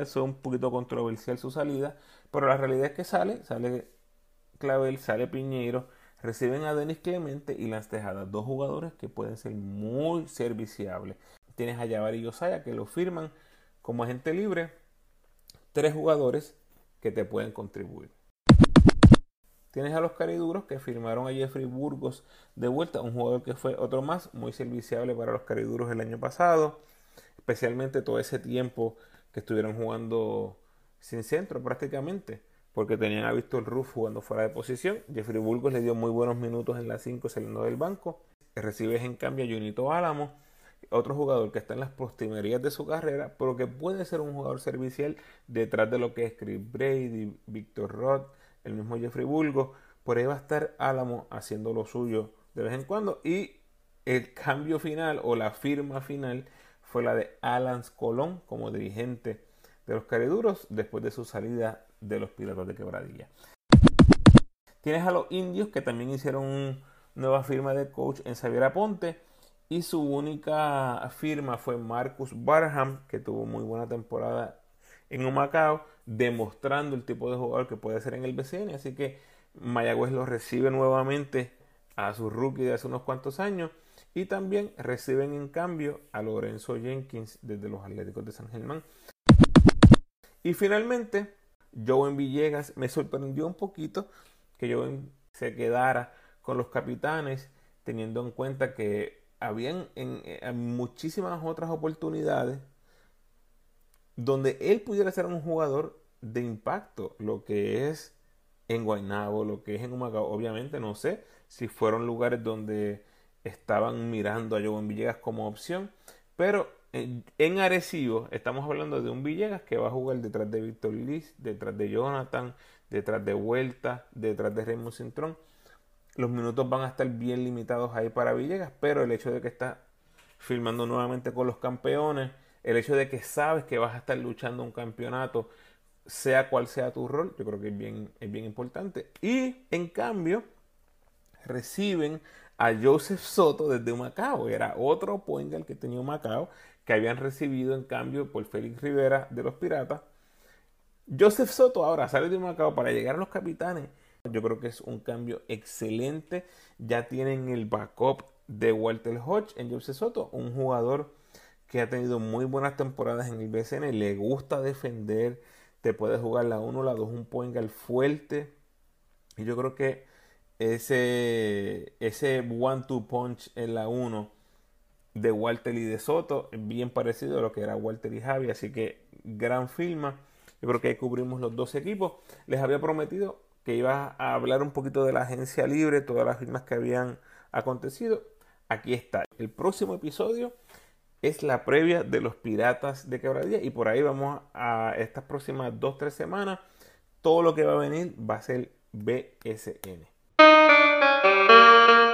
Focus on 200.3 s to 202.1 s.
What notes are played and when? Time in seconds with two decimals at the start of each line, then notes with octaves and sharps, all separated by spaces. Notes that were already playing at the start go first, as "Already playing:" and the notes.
200.39 D#4
200.69 D4
201.01 C#4
201.23 G3
201.49 A#3
201.88 A#3